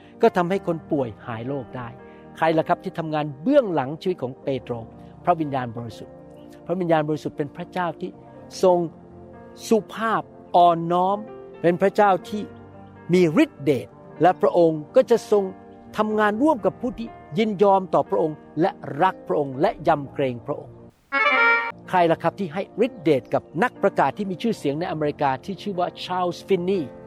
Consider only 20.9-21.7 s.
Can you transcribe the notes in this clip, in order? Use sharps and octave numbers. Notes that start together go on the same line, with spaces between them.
C#4
A4
D5
C4
A#4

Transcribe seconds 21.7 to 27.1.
ใครล่ะครับที่ให้ฤทธิเดชกับนักประกาศที่มีชื่อเสียงในอเมริกาที่ชื่อว่าชาลส์ฟินนี